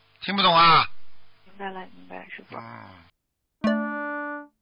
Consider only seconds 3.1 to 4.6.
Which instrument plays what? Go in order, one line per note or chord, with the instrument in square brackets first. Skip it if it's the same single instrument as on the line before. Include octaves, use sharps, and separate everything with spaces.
[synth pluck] A3 D5 [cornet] D4